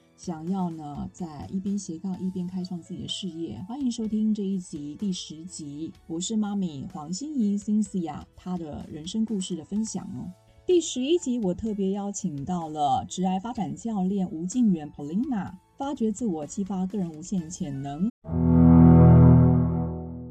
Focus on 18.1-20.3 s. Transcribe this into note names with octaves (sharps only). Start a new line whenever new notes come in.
E2 B2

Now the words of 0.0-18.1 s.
想要呢，在一边斜杠一边开创自己的事业，欢迎收听这一集第十集，我是妈咪黄心怡 Cynthia 她的人生故事的分享哦。第十一集我特别邀请到了职涯发展教练吴静媛 Paulina，发掘自我，激发个人无限潜能。